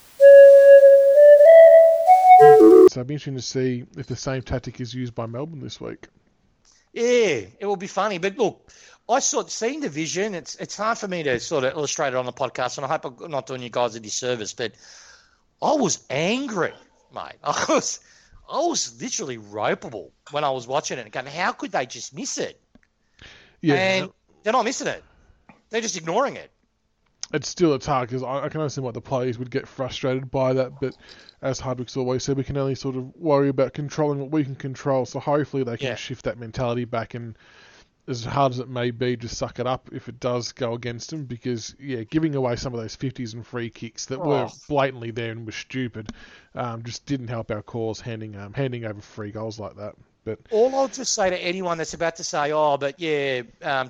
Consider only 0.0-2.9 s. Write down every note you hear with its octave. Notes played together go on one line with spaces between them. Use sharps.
C#5
D5
D5
E5
F#5
A4
E4
F#4